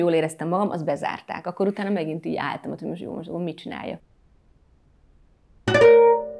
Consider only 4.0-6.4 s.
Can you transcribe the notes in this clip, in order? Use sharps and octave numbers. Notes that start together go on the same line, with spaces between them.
F#4
D5
A#4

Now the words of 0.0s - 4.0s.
jól éreztem magam, azt bezárták. Akkor utána megint így álltam, hogy most jó, most mit csináljak.